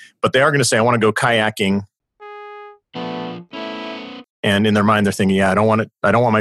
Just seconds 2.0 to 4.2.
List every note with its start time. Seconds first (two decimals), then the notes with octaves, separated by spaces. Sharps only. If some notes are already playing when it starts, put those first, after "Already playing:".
2.21 G#4
2.95 F3 A3 B3 D4
3.53 A3 B3 C#4 E4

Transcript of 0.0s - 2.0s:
but they are going to say, I want to go kayaking